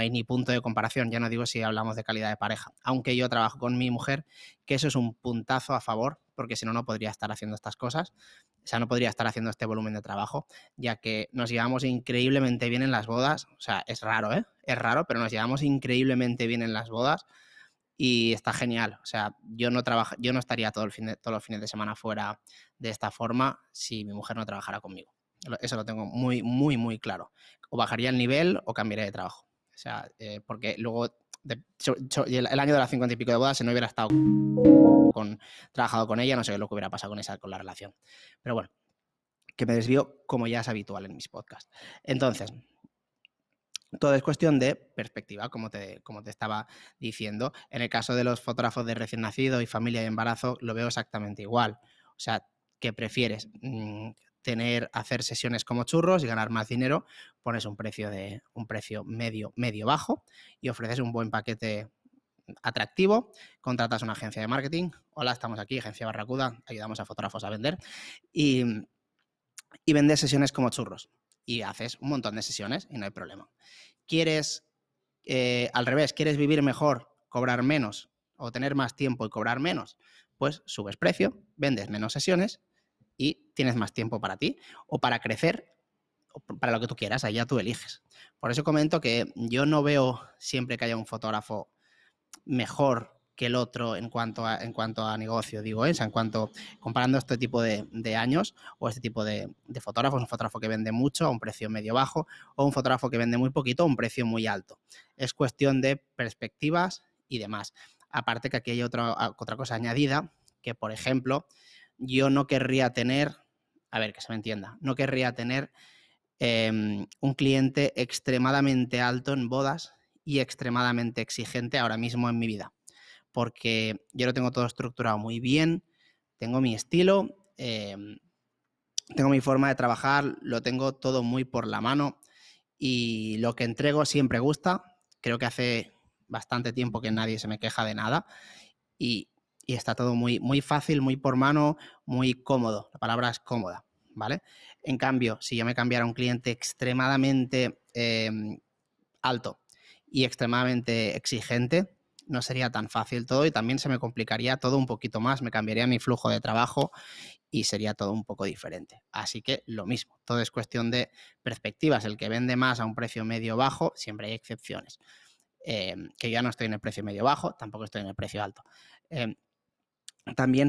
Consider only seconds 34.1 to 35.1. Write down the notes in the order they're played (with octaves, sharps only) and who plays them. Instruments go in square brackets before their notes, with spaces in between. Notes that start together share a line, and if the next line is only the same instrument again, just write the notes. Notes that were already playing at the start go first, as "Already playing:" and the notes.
Already playing: [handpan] C#3 [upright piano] D#4
[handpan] G#3
[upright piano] B3
[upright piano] C#4 [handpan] D#4
[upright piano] A#3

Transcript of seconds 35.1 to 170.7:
con, trabajado con ella, no sé lo que hubiera pasado con esa, con la relación. Pero bueno, que me desvío como ya es habitual en mis podcasts. Entonces, todo es cuestión de perspectiva, como te, como te estaba diciendo. En el caso de los fotógrafos de recién nacido y familia y embarazo, lo veo exactamente igual. O sea, ¿qué prefieres? Mm, tener, hacer sesiones como churros y ganar más dinero, pones un precio de un precio medio, medio bajo y ofreces un buen paquete atractivo, contratas una agencia de marketing. Hola, estamos aquí, agencia Barracuda, ayudamos a fotógrafos a vender y, y vendes sesiones como churros y haces un montón de sesiones y no hay problema. ¿Quieres, eh, al revés, quieres vivir mejor, cobrar menos o tener más tiempo y cobrar menos? Pues subes precio, vendes menos sesiones y tienes más tiempo para ti o para crecer o para lo que tú quieras, allá tú eliges. Por eso comento que yo no veo siempre que haya un fotógrafo mejor que el otro en cuanto a, en cuanto a negocio, digo, ¿eh? en cuanto, comparando este tipo de, años o este tipo de, fotógrafos, un fotógrafo que vende mucho a un precio medio bajo o un fotógrafo que vende muy poquito a un precio muy alto. Es cuestión de perspectivas y demás. Aparte que aquí hay otra, otra cosa añadida, que por ejemplo, yo no querría tener, a ver, que se me entienda, no querría tener em, un cliente extremadamente alto en bodas y extremadamente exigente ahora mismo en mi vida porque yo lo tengo todo estructurado muy bien, tengo mi estilo, em, tengo mi forma de trabajar, lo tengo todo muy por la mano y lo que entrego siempre gusta. Creo que hace bastante tiempo que nadie se me queja de nada y, está todo muy, muy fácil, muy por mano, muy cómodo. La palabra es cómoda, ¿vale? En cambio, si yo me cambiara un cliente extremadamente em, alto y extremadamente exigente, no sería tan fácil todo y también se me complicaría todo un poquito más, me cambiaría mi flujo de trabajo y sería todo un poco diferente. Así que lo mismo, todo es cuestión de perspectivas. El que vende más a un precio medio bajo, siempre hay excepciones. em, que ya no estoy en el precio medio bajo, tampoco estoy en el precio alto. Em, también